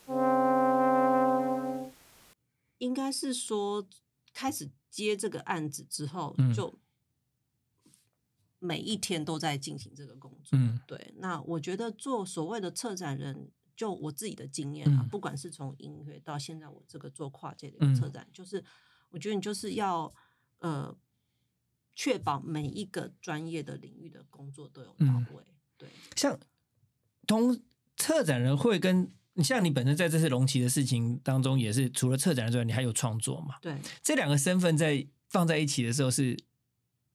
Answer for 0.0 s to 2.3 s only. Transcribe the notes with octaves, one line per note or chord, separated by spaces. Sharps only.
C#3 C4